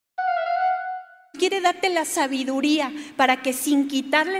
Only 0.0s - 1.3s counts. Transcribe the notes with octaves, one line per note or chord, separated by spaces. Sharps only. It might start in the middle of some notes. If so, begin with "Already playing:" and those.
F#5
F5
E5
F5
F#5